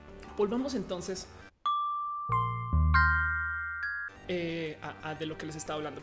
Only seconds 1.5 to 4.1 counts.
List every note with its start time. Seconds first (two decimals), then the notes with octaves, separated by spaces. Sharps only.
1.66 D6
2.29 A#1 C6
2.73 D#2
2.94 C6 F6 G6 A#6
3.83 G#6